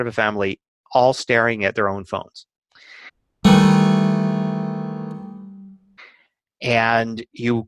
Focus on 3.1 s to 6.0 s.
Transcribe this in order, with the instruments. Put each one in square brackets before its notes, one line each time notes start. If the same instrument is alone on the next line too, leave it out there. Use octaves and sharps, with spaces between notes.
[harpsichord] D#3 E3 A3 [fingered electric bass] G3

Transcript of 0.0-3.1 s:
of a family all staring at their own phones.